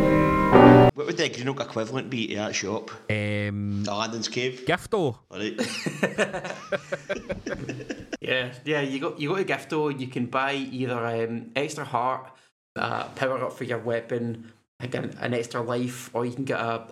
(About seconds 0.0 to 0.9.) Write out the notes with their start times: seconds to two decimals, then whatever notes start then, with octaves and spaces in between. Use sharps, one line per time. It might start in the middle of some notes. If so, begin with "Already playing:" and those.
Already playing: D#3 G3 C4
0.52 B2 F#3 B3 D4 G4